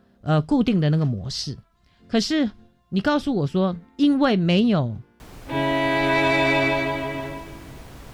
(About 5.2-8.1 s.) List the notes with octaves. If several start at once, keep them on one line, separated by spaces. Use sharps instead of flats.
C#3 E4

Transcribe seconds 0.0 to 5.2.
呃固定的那个模式。可是你告诉我说，因为没有